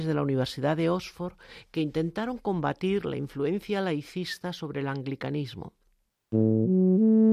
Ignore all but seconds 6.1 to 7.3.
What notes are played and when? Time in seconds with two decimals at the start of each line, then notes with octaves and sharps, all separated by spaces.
6.33 A2
6.66 F#3
6.98 A3